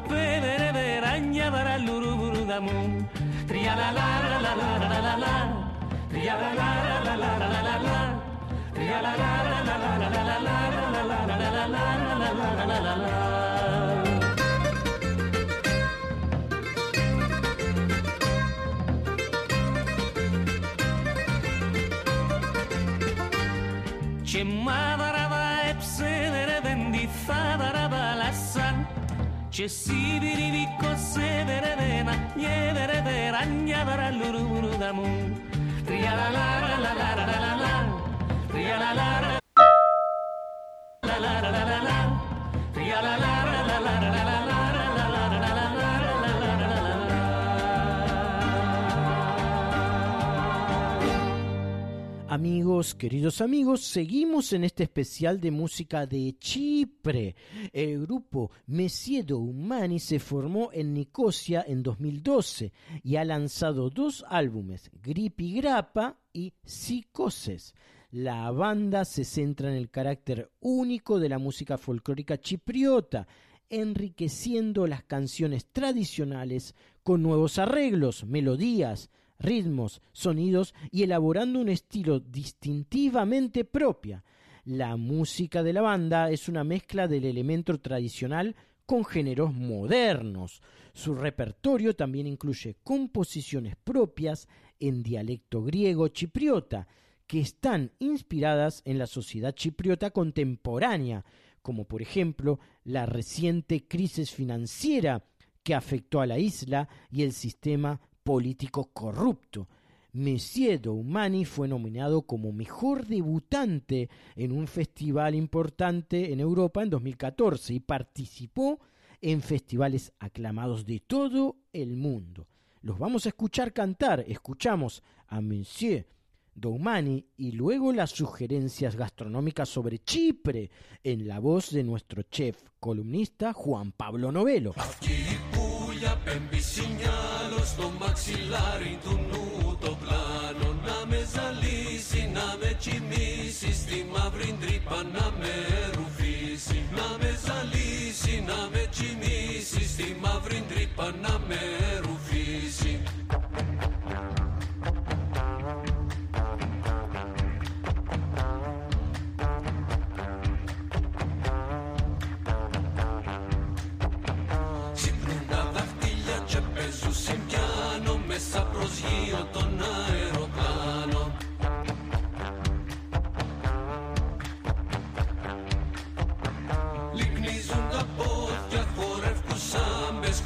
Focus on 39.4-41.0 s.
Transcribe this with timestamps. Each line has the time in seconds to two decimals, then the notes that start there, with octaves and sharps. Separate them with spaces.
39.57 D#5 F5 D#6 E6